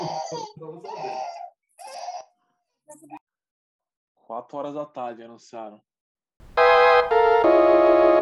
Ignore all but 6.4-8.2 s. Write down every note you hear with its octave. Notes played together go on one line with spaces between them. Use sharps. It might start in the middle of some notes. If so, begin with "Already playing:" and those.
B4 E5 G5 G#5 C6 D#6
A4 A#4 F5
E4 F4 G#4 C#5 D#5